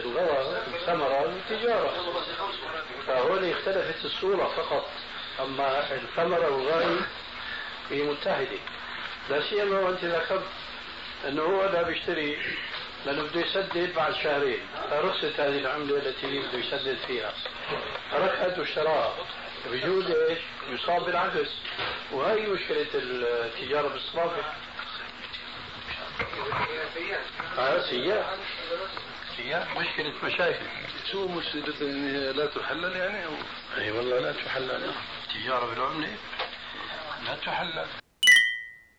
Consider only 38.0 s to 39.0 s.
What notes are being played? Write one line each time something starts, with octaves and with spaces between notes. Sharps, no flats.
A#6 B6 F#7 G7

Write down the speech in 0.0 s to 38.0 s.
الغرض الثمرة التجارة. فهون اختلفت الصورة فقط. أما الثمرة والغايه هي متحده لا سيما وأنت ذكرت أنه هو لا بيشتري لأنه بده يسدد بعد شهرين. فرخصت هذه العملة التي بده يسدد فيها. ركعت واشتراها بجوز إيش؟ يصاب بالعجز. وهي مشكلة التجارة بالصرافه آه سياح. سياح؟ مشكلة مشاكل. شو مشكلة لا تحلل يعني؟ أو أي والله لا تحلل. التجارة بالعملة لا تحلل.